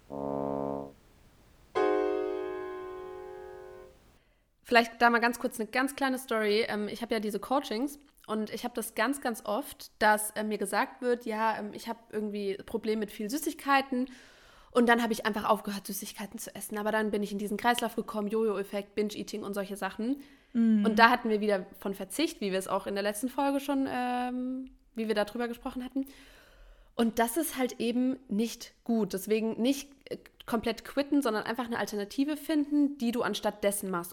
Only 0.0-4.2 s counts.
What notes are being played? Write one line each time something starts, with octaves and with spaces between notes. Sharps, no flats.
C#2
D#4 F#4 G#4 C5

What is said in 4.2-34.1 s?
vielleicht da mal ganz kurz eine ganz kleine Story. Ähm, ich habe ja diese Coachings und ich habe das ganz, ganz oft, dass äh, mir gesagt wird, ja, ähm, ich habe irgendwie Probleme mit viel Süßigkeiten. Und dann habe ich einfach aufgehört, Süßigkeiten zu essen. Aber dann bin ich in diesen Kreislauf gekommen, Jojo-Effekt, Binge-Eating und solche Sachen. Mm. Und da hatten wir wieder von Verzicht, wie wir es auch in der letzten Folge schon, ähm, wie wir darüber gesprochen hatten. Und das ist halt eben nicht gut. Deswegen nicht äh, komplett quitten, sondern einfach eine Alternative finden, die du anstatt dessen machst.